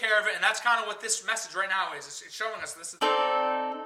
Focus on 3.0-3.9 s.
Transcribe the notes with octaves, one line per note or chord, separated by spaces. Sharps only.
C4 D#4 A4 D5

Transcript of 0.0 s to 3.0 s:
care of it. And that's kind of what this message right now is. It's, it's showing us this is